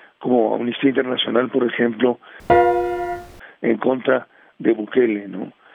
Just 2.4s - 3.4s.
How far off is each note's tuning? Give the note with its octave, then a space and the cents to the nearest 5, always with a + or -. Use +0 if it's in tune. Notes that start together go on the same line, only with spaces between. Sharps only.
F4 +25 B4 -35 F5 +0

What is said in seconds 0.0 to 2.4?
como Amnistía Internacional, por ejemplo,